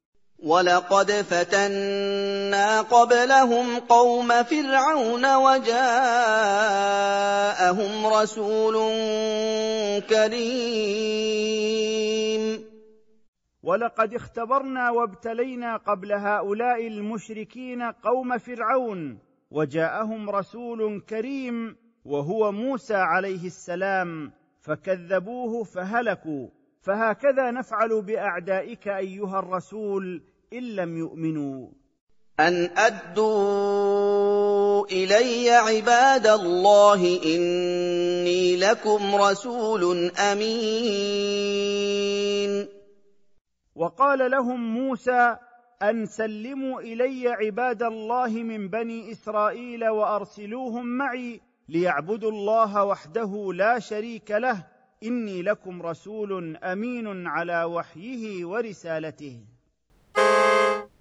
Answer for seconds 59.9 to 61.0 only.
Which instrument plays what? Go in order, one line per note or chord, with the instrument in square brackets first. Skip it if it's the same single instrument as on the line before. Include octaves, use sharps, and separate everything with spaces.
[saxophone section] G#3 A3 G#4 C5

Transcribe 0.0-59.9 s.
وَلَقَدْ فَتَنَّا قَبْلَهُمْ قَوْمَ فِرْعَوْنَ وَجَاءَهُمْ رَسُولٌ كَرِيمٌ. ولقد اختبرنا وابتلينا قبل هؤلاء المشركين قوم فرعون وجاءهم رسول كريم وهو موسى عليه السلام فكذبوه فهلكوا فهكذا نفعل بأعدائك أيها الرسول إن لم يؤمنوا. أن أدوا إلي عباد الله إني لكم رسول أمين. وقال لهم موسى أن سلموا إلي عباد الله من بني إسرائيل وأرسلوهم معي ليعبدوا الله وحده لا شريك له إني لكم رسول أمين على وحيه ورسالته.